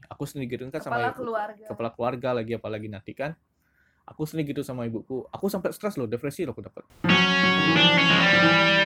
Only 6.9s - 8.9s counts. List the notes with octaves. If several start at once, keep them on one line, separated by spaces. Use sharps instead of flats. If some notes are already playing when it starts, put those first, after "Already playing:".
F3
F#3 C#4
F#3
D#3
E3
F3 D4
C#4
F3 G#3
G3
F3
E3